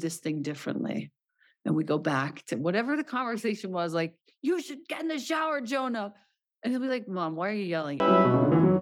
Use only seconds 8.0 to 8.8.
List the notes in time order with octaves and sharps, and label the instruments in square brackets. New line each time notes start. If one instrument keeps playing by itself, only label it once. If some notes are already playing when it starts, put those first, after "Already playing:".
Already playing: [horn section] G3 C#4 E4 B4 E5
[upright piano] F#3
B2
C#3
D3
E3
F#3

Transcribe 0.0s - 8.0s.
this thing differently. And we go back to whatever the conversation was like, you should get in the shower, Jonah. And he'll be like, Mom, why are you yelling